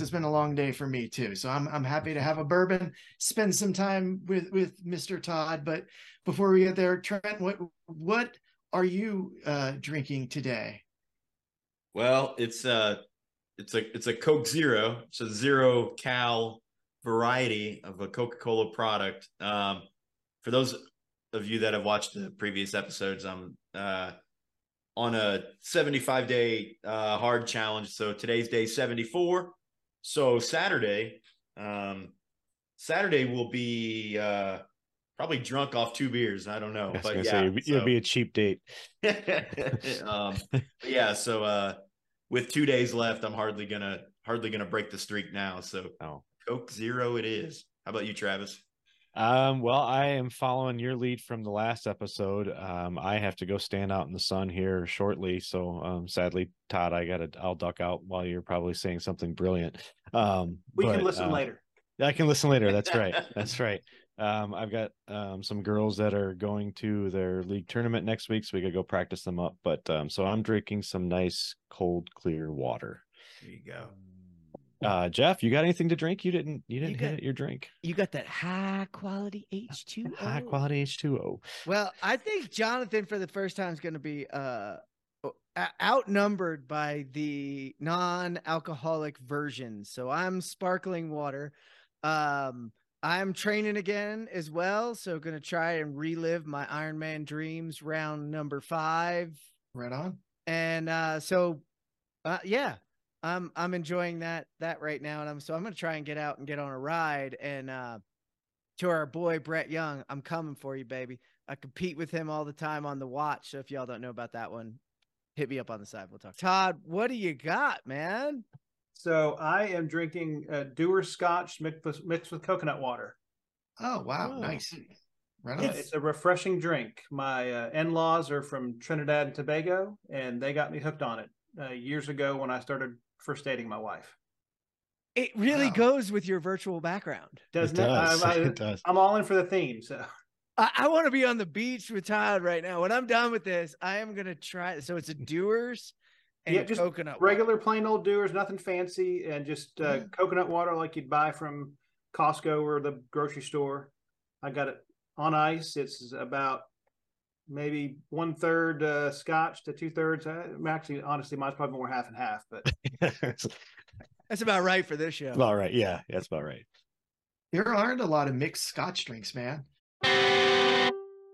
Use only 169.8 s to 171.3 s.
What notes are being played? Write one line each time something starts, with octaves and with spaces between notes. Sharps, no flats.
B3 C4 G4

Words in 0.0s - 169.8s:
it's been a long day for me too. So I'm I'm happy to have a bourbon, spend some time with with Mr. Todd. But before we get there, Trent, what what are you uh, drinking today? Well, it's a it's a it's a Coke Zero. It's a zero cal variety of a Coca Cola product. Um, for those of you that have watched the previous episodes, I'm uh, on a 75 day uh, hard challenge. So today's day 74. So Saturday, um, Saturday will be uh, probably drunk off two beers. I don't know, I but yeah, say it'll so- be a cheap date. um, yeah, so uh, with two days left, I'm hardly gonna hardly gonna break the streak now. So Oh. Coke Zero, it is. How about you, Travis? Um, well, I am following your lead from the last episode. Um, I have to go stand out in the sun here shortly. So um sadly, Todd, I gotta I'll duck out while you're probably saying something brilliant. Um We can listen uh, later. I can listen later. That's right. That's right. Um, I've got um, some girls that are going to their league tournament next week, so we could go practice them up. But um, so I'm drinking some nice cold, clear water. There you go. Uh, Jeff, you got anything to drink? You didn't. You didn't got- hit your drink. You got that high quality H2O. High quality H two O. Well, I think Jonathan for the first time is going to be uh outnumbered by the non-alcoholic version. So I'm sparkling water. Um I'm training again as well, so going to try and relive my Ironman dreams round number 5 Right on. and uh so uh yeah i'm i'm enjoying that that right now and i'm so i'm gonna try and get out and get on a ride and uh to our boy brett young i'm coming for you baby i compete with him all the time on the watch so if y'all don't know about that one hit me up on the side we'll talk todd what do you got man So I am drinking uh, Dewar Scotch mixed with, mixed with coconut water. Oh wow, Oh. nice. Right Yeah, it's a refreshing drink. My uh, in-laws are from Trinidad and Tobago, and they got me hooked on it uh, years ago when I started first dating my wife. it really Wow. goes with your virtual background Doesn't it it? does. I, it does. am all in for the theme. So i, I want to be on the beach with todd right now when i'm done with this i am gonna try so it's a Dewar's and Yeah, just coconut water. regular plain old Dewar's, nothing fancy, and just uh, Mm. coconut water like you'd buy from Costco or the grocery store. I got it on ice. It's about maybe one third uh, Scotch to two thirds. Uh, actually, honestly, mine's probably more half and half. But That's that's about right for this show about right. Yeah, that's about right. There aren't a lot of mixed Scotch drinks, man.